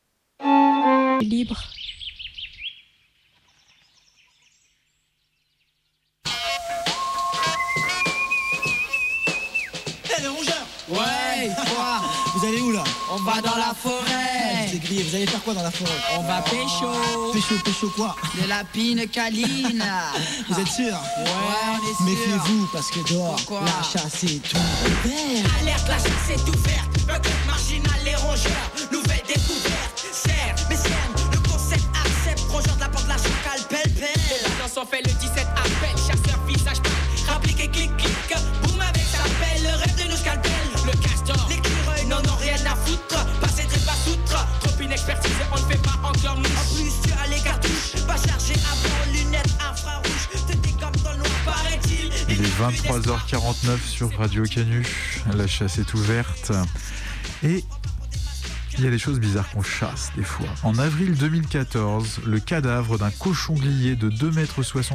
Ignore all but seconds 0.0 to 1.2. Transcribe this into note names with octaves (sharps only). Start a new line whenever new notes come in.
C#4 A5
C4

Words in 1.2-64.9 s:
es libre. Hé, les rongeurs Ouais, quoi Vous allez où là? On va dans la forêt. Vous êtes grillés, vous allez faire quoi dans la forêt On va pécho. Pécho, pécho quoi Des lapines câlines. Vous êtes sûr Ouais, on est sûr. Méfiez-vous parce que dehors, Pourquoi la chasse est tout Alerte, la chasse est ouverte. Bucket marginal, les rongeurs. Nouvelle découverte. Serre, mais. Le concept accepte. Rongeur de la porte, la chacale, pelle, pelle. Les sont fait le 17 appel. 23h49 sur Radio Canu. La chasse est ouverte. Et il y a des choses bizarres qu'on chasse des fois. En avril 2014, le cadavre d'un cochon glié de 2,60